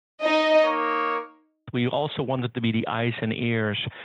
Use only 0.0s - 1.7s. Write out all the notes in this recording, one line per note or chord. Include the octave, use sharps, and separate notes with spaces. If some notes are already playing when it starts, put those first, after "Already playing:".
D#4 D#5
A#3 D#4 A#4 C#5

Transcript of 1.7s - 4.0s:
We also wanted to be the eyes and ears